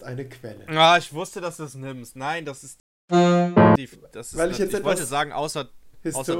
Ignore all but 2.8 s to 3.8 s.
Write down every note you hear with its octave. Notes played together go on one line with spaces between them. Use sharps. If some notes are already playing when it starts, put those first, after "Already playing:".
F3
A2 F3 G#3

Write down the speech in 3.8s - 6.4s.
die. Das ist Weil ich jetzt ich wollte sagen, außer Außer